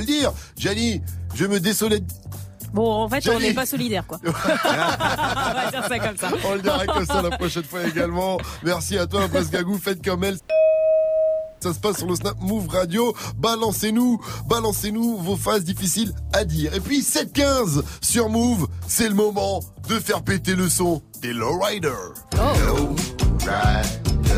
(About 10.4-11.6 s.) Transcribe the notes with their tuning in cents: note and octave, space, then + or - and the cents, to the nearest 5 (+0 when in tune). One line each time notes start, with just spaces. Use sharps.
D#5 +30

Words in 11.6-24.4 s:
Ça se passe sur le Snap Move Radio. Balancez-nous, balancez-nous vos phases difficiles à dire. Et puis, 7-15 sur Move. C'est le moment de faire péter le son des Lowriders. Oh.